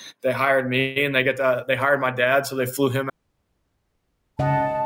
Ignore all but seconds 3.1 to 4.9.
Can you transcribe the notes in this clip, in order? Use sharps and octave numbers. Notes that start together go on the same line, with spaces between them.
C#3 D#5 F#5 A5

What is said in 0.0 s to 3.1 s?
they hired me, and they got to, they hired my dad, so they flew him